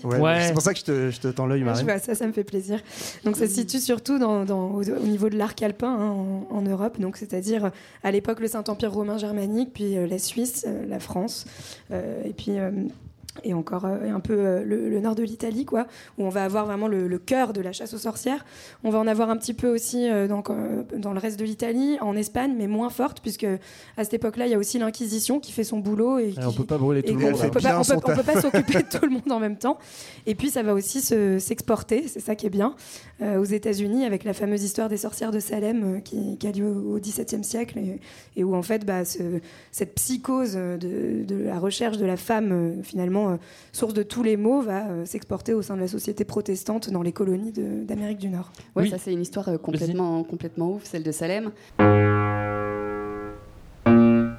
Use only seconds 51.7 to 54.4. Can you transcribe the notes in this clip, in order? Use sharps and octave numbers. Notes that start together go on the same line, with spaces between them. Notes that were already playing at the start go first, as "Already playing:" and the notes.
G#2
A#2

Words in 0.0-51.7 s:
Ouais, C'est pour ça que je te, je te tends l'œil, je vois ça, ça me fait plaisir. Donc ça se situe surtout dans, dans- au, au niveau de l'arc alpin hein, en, en Europe, donc c'est-à-dire à l'époque le Saint-Empire romain germanique, puis euh, la Suisse, euh, la France, euh, et puis euh, et encore euh, un peu euh, le, le nord de l'Italie, quoi, où on va avoir vraiment le, le cœur de la chasse aux sorcières. On va en avoir un petit peu aussi euh, dans, dans le reste de l'Italie, en Espagne, mais moins forte, puisque à cette époque-là, il y a aussi l'Inquisition qui fait son boulot et Et qui, on peut pas brûler tout et le monde. on hein. peut pas, on peut- on peut pas s'occuper de tout le monde en même temps. Et puis ça va aussi se- s'exporter, c'est ça qui est bien, aux États-Unis avec la fameuse histoire des sorcières de Salem qui, qui a lieu au XVIIe siècle et, et où en fait bah, ce- cette psychose de, de la recherche de la femme, euh, finalement euh, source de tous les maux, va euh, s'exporter au sein de la société protestante dans les colonies de- d'Amérique du Nord. Ouais, ça c'est une histoire euh, complètement, complètement ouf, celle de Salem.